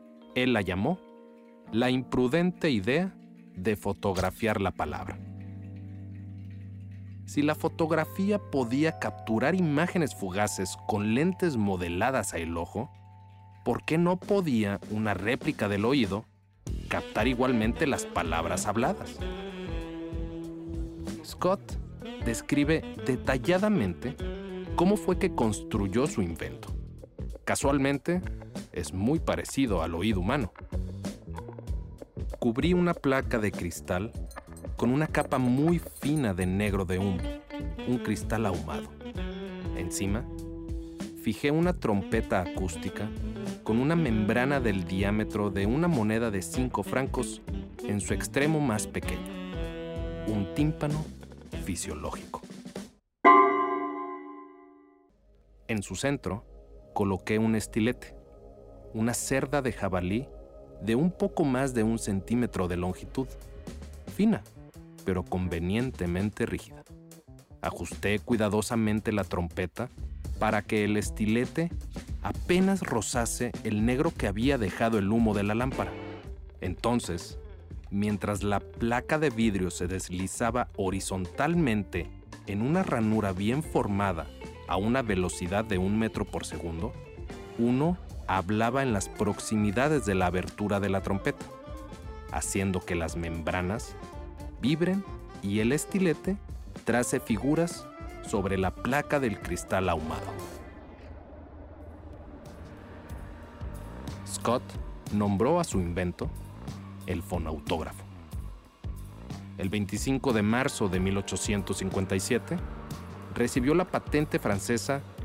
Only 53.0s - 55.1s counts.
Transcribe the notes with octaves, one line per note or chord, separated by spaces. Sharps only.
D4 F#4 G4 F5 C6 D6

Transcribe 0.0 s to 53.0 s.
Él la llamó la imprudente idea de fotografiar la palabra. Si la fotografía podía capturar imágenes fugaces con lentes modeladas a el ojo, ¿por qué no podía una réplica del oído captar igualmente las palabras habladas? Scott describe detalladamente cómo fue que construyó su invento. Casualmente, es muy parecido al oído humano cubrí una placa de cristal con una capa muy fina de negro de humo, un cristal ahumado. Encima, fijé una trompeta acústica con una membrana del diámetro de una moneda de 5 francos en su extremo más pequeño, un tímpano fisiológico.